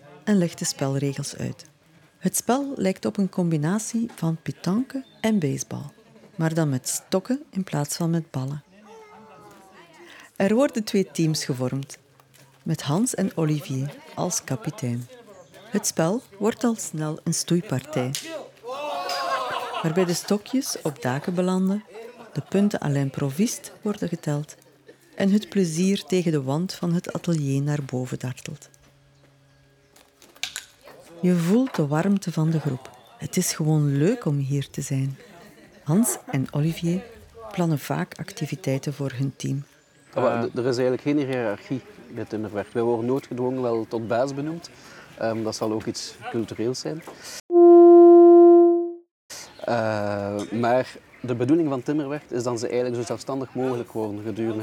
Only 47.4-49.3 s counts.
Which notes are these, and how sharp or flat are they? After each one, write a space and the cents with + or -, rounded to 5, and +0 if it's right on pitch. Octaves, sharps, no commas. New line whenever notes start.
F4 -25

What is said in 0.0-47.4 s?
en legt de spelregels uit. Het spel lijkt op een combinatie van pitanke en baseball maar dan met stokken in plaats van met ballen. Er worden twee teams gevormd, met Hans en Olivier als kapitein. Het spel wordt al snel een stoeipartij, waarbij de stokjes op daken belanden, de punten à l'improviste worden geteld en het plezier tegen de wand van het atelier naar boven dartelt. Je voelt de warmte van de groep. Het is gewoon leuk om hier te zijn. Hans en Olivier plannen vaak activiteiten voor hun team. Uh, er is eigenlijk geen hiërarchie bij Timmerwerk. Wij worden noodgedwongen wel tot baas benoemd. Um, dat zal ook iets cultureels zijn.